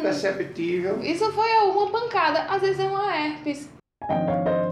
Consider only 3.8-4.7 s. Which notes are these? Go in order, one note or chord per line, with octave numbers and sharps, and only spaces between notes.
G#5
G#1 G2 F3 D#5 G5
C#5 F5
C5 D#5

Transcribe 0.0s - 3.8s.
perceptível. isso foi uma pancada, às vezes é uma herpes.